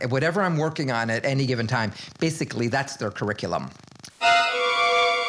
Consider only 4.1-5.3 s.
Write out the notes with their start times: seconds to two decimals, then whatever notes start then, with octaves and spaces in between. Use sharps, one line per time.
4.22 F5 A#5 D#6 E6 F#6
4.50 B4 F5 C#6 D6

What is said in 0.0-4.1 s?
And Whatever I'm working on at any given time, basically that's their curriculum.